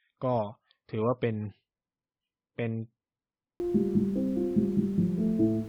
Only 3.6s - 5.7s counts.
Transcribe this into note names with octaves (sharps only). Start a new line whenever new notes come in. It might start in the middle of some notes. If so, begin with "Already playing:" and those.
Already playing: F4
G3
G3
C4
F4
G3
G3
F3
A3
A2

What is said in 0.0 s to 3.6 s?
ก็ถือว่าเป็นเป็น